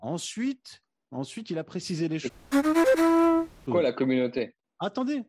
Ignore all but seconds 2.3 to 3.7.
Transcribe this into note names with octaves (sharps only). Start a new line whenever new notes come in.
C#4
D#4
E4
C5
E4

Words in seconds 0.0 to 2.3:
Ensuite, ensuite il a précisé les choses.